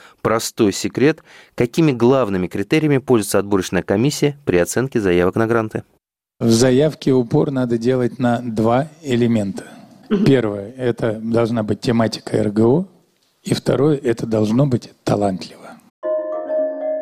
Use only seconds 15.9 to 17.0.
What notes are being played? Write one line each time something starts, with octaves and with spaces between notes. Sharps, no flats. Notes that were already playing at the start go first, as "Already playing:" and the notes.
D#4 F4 C5 D#5 C6
E4 D#5
E4 G#4 A#4 F5 D6
C#4 C#5 D#5 A5
C#4
D5 D#5 F#5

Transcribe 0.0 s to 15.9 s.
простой секрет, какими главными критериями пользуется отборочная комиссия при оценке заявок на гранты. В заявке упор надо делать на два элемента. Первое– это должна быть тематика РГО, и второе– это должно быть талантливо.